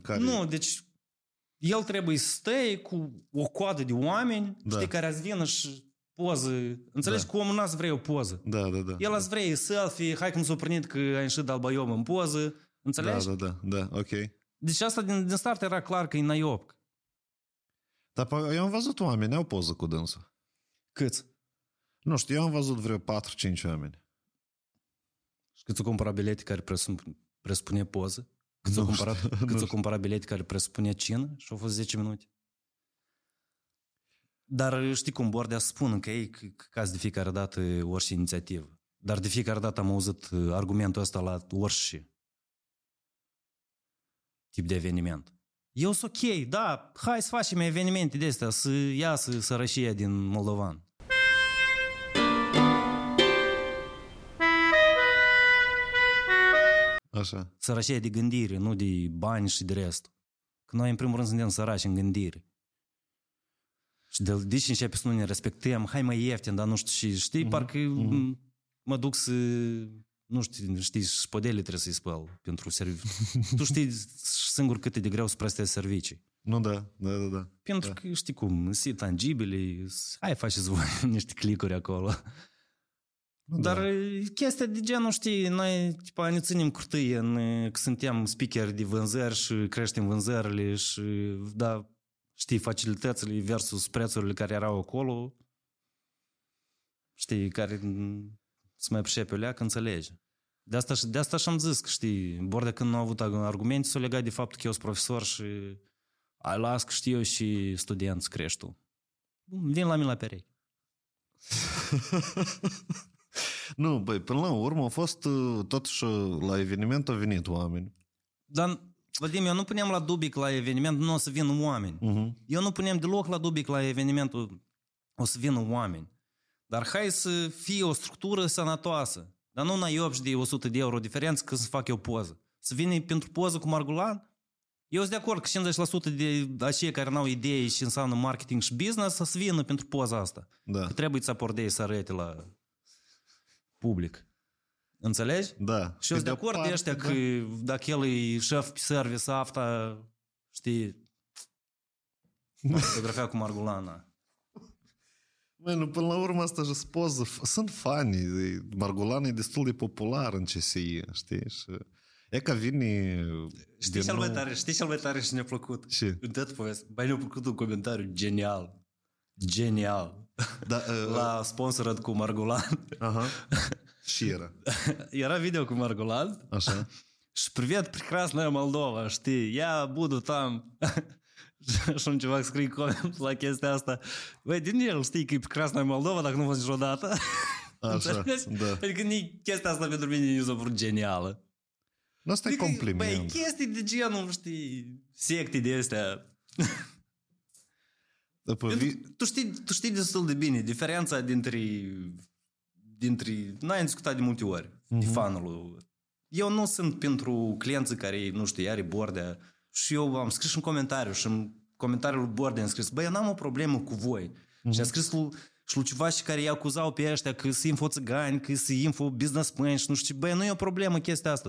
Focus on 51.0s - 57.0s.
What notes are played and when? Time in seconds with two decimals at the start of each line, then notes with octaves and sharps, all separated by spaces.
51.11 C5
52.15 A#3 D4 B4 D5
52.53 B3 D4 F5
53.18 G4 C5 G5 A5
54.40 E4
54.72 D#5
54.97 B4
55.94 B4
56.28 F#4
56.53 D#5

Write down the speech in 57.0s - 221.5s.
Așa. Sărășia de gândire, nu de bani și de rest. Că noi, în primul rând, suntem săraci în gândire. Și de, de ce începe să nu ne respectăm, hai mai ieftin, dar nu știu și știi, parcă m- mă duc să, nu știu, știi, spădele trebuie să-i spăl pentru serviciu. tu știi singur cât e de greu să prestezi servicii. Nu, da, da, da, da. Pentru că știi cum, sunt tangibile, hai faceți voi niște clicuri acolo. Dar da. chestia de genul, știi, noi tipa, ne ținem curtâie în, că suntem speaker de vânzări și creștem vânzările și, da, știi, facilitățile versus prețurile care erau acolo, știi, care să mai pricepe o leacă, înțelegi. De asta, și- de asta și-am zis că, știi, Bordea când nu a avut argumente, s-o legat de faptul că eu sunt profesor și ai las că știu eu și studenți crești tu. Vin la mine la perechi. Nu, băi, până la urmă a fost uh, totuși uh, la eveniment au venit oameni. Dar, Vadim, eu nu punem la dubic la eveniment, nu o să vină oameni. Uh-huh. Eu nu punem deloc la dubic la evenimentul, o să vină oameni. Dar hai să fie o structură sănătoasă. Dar nu naiob și de 100 de euro diferență că să fac eu poză. Să vină pentru poză cu Margulan? Eu sunt de acord că 50% de acei care n-au idei și înseamnă marketing și business să vină pentru poza asta. Da. Că trebuie să apordei să arăte la public. Înțelegi? Da. Și de acord parte, ăștia da? că dacă el e șef pe service afta, știi, fotografia cu Margulana. Măi, nu, până la urmă asta și poză. Sunt fani. Margulana e destul de popular în CSI, știi? Și e ca vine... Știi cel nou... mai tare, știi cel mai tare și ne-a plăcut? Ce? Tot poveste. Mai ne-a plăcut un comentariu genial. Genial. Da, uh, la sponsorat cu Margulan. Aha. Uh-huh. Și era. Era video cu Margolan Așa. și привет, прекрасная Moldova, știi? Я буду там. și un ceva scrie coment la chestia asta. Băi, din el știi că e прекрасная Moldova dacă nu fost niciodată. Așa, Înțelegi? da. Adică nici chestia asta pentru mine nu s-a părut genială. Nu, asta e Adică, Băi, compliment. chestii de genul, știi, secte de astea. După Pentru vi... că tu știi, tu știi destul de bine diferența dintre, dintre noi am discutat de multe ori, uh-huh. de fanul. Eu nu sunt pentru clienții care, nu știu, are bordea și eu am scris în comentariu și în comentariul lui Bordea am scris, băi, eu n-am o problemă cu voi. Uh-huh. Și am scris lui, și lui ceva și care îi acuzau pe ăștia că sunt info țigani, că sunt info businessmen și nu știu ce. Băi, nu e o problemă chestia asta.